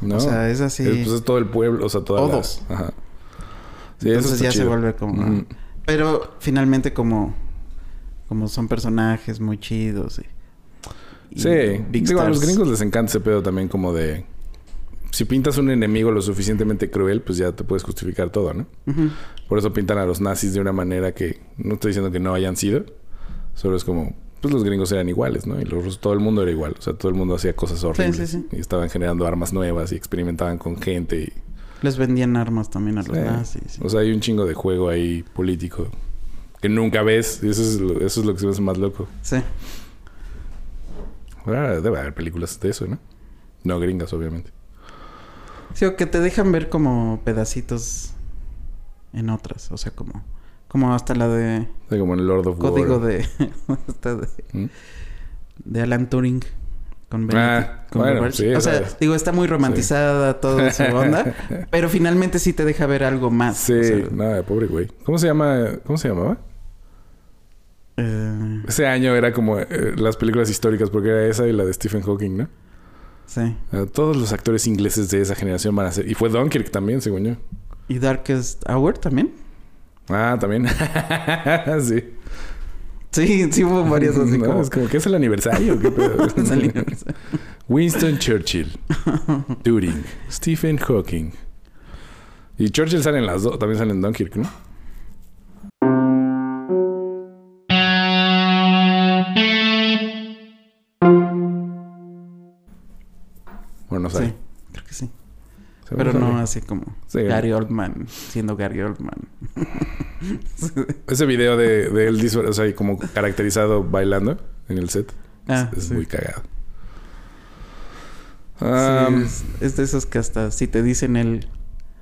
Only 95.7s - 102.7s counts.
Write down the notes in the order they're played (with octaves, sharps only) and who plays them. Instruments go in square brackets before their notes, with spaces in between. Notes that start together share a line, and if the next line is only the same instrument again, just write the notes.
[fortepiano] C3
F#3
[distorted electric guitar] F#3
A3
[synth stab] F3 F4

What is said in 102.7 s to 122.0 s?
Bueno, no Sí, sale. creo que sí. Pero no así como Sí. Gary Oldman siendo Gary Oldman. Ese video de, de él, o sea, como caracterizado bailando en el set. Ah, es es sí. muy cagado. Sí, es, es de esos que hasta si te dicen el